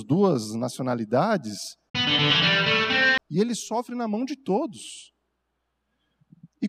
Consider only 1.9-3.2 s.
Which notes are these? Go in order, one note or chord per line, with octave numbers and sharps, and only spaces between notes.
B3
D3
D3
E3
G3
A3
C4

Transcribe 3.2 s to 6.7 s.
e ele sofre na mão de todos. E